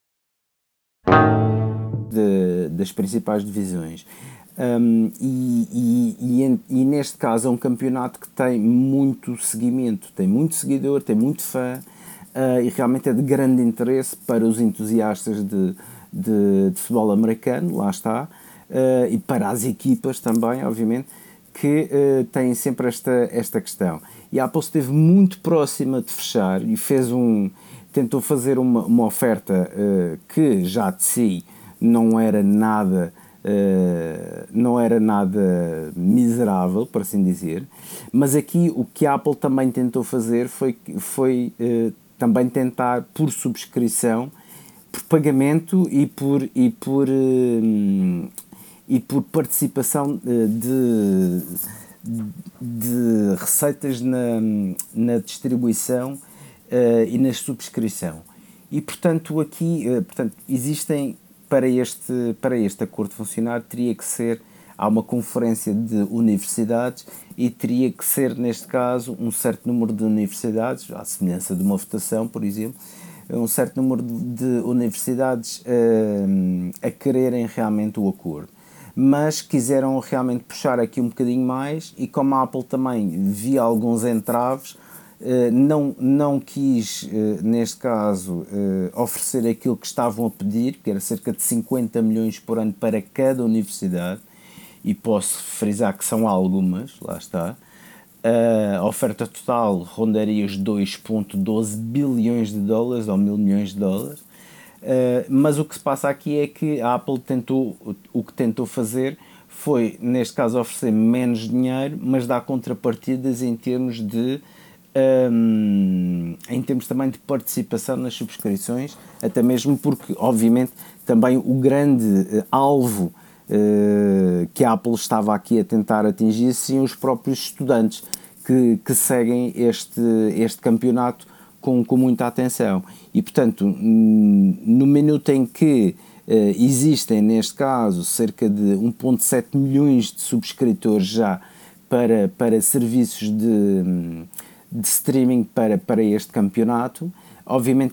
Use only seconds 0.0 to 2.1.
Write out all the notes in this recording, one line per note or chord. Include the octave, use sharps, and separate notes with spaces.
F#2 A2 D#3 A3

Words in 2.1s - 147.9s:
de, das principais divisões. Um, e, e, e, e, neste caso é um campeonato que tem muito seguimento, tem muito seguidor, tem muito fã uh, e realmente é de grande interesse para os entusiastas de, de, de futebol americano, lá está, uh, e para as equipas também, obviamente, que uh, têm sempre esta, esta questão. E a Apple esteve muito próxima de fechar e fez um, tentou fazer uma, uma oferta que já de si não era nada Uh, não era nada miserável, por assim dizer, mas aqui o que a Apple também tentou fazer foi, foi uh, também tentar por subscrição, por pagamento e por, e por, uh, e por participação de, de receitas na, na distribuição e na subscrição. E portanto aqui portanto, existem para este, para este acordo funcionar, teria que ser há uma conferência de universidades e teria que ser, neste caso, um certo número de universidades, à semelhança de uma votação, por exemplo, um certo número de universidades uh, a quererem realmente o acordo. Mas quiseram realmente puxar aqui um bocadinho mais e como a Apple também via alguns entraves, eh, não, não quis, eh, neste caso, eh, oferecer aquilo que estavam a pedir, que era cerca de 50 milhões por ano para cada universidade, e posso frisar que são algumas, lá está. A oferta total rondaria os 2,12 bilhões de dólares ou mil milhões de dólares. mas o que se passa aqui é que a Apple tentou, o que tentou fazer foi, neste caso, oferecer menos dinheiro, mas dar contrapartidas em termos de um, em termos também de participação nas subscrições, até mesmo porque, obviamente, também o grande uh, alvo uh, que a Apple estava aqui a tentar atingir são os próprios estudantes que, que seguem este, este campeonato com, com muita atenção. E, portanto, no minuto em que existem, neste caso, cerca de 1,7 milhões de subscritores já para, para serviços de, de streaming para, para este campeonato. Obviamente